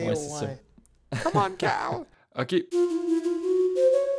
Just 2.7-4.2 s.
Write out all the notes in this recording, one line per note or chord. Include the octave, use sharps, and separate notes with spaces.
F4
E4
E4
F4
F#4
C5
C#5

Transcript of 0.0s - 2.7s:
Léo, Ouais, c'est ouais. Come on, Carl! OK.